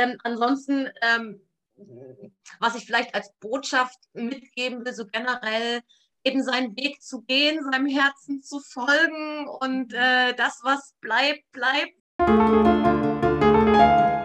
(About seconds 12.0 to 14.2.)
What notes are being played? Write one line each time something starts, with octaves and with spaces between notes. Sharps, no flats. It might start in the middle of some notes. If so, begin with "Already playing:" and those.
F4
A3 G#4
A4
D4
G#4
D4 F4
D3 F4
D3
D3 F4
A3 G#4
A4
D3
G#4
G#5
E3 F5
G#3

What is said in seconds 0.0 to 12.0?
Ähm, ansonsten, ähm, was ich vielleicht als Botschaft mitgeben will, so generell, eben seinen Weg zu gehen, seinem Herzen zu folgen und äh, das, was bleibt, bleibt,